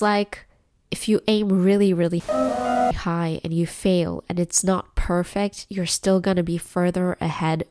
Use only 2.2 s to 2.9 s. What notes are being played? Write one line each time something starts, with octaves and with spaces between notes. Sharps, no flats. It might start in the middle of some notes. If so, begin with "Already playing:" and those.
C4 D#5
A#3
B3
F5
B3 E5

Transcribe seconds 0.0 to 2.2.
like if you aim really, really